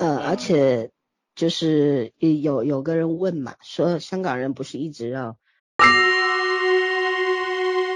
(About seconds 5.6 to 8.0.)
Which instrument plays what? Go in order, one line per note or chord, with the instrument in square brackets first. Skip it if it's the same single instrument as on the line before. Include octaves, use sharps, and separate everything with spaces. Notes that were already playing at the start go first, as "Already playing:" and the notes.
[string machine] F#4 C6 [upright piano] D6 E6 C7 [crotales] A#6 F7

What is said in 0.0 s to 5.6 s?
嗯，而且就是有有个人问嘛，说香港人不是一直要